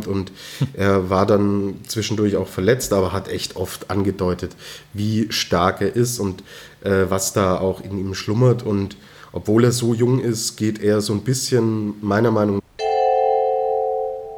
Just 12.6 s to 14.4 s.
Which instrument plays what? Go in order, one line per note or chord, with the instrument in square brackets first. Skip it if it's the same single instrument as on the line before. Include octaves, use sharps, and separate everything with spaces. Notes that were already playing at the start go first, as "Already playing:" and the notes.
[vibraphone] A4 C5 E5 F#5 G5